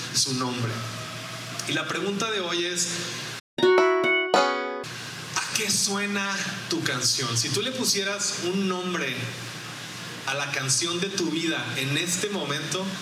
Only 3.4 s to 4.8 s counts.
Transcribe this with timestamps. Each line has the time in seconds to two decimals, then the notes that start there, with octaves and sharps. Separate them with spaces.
3.58 F#4 A#5
3.78 E4
4.04 F#5
4.34 B3 C#4 G#4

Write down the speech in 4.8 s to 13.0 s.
¿a qué suena tu canción? Si tú le pusieras un nombre a la canción de tu vida en este momento,